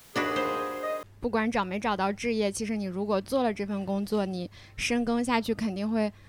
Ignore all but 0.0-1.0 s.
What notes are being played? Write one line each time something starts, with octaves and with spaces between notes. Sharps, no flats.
D#2 D4 F#4 G#4 B4
C5
D#5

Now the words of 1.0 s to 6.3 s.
不管找没找到置业，其实你如果做了这份工作，你深耕下去，肯定会